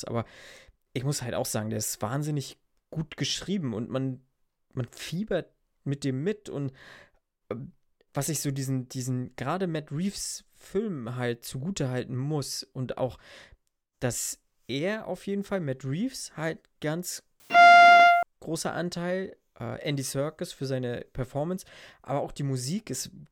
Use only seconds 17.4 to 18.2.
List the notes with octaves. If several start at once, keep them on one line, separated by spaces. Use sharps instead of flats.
F5